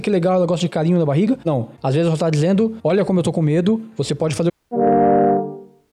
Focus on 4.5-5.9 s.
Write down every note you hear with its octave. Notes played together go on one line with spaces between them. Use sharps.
D3 G3 A#3